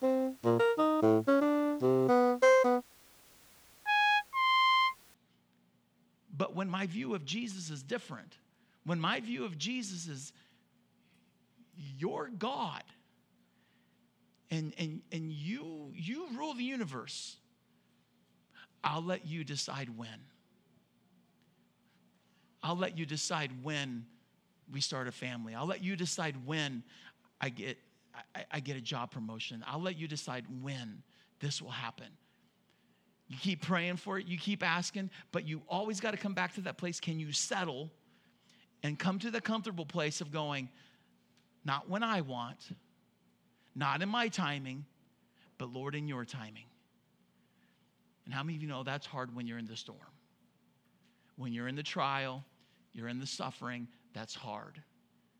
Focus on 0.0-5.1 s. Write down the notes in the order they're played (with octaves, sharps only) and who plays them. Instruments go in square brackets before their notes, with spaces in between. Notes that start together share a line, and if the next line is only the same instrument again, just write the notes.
[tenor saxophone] C4
A#2
A#4
D#4
A2
C#4
D4
C3
B3
C5
B3
[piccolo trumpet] G#5
C6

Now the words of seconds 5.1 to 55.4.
But when my view of Jesus is different, when my view of Jesus is, you're God, and, and, and you, you rule the universe, I'll let you decide when. I'll let you decide when we start a family. I'll let you decide when I get, I, I get a job promotion. I'll let you decide when this will happen. You keep praying for it, you keep asking, but you always got to come back to that place. Can you settle and come to the comfortable place of going, not when I want, not in my timing, but Lord, in your timing? And how many of you know that's hard when you're in the storm? When you're in the trial, you're in the suffering, that's hard.